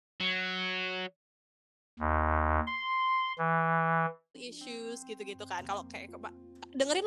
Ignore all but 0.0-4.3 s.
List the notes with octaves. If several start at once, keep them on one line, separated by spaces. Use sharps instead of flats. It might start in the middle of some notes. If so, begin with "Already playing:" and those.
F#3
D#2
C6
E3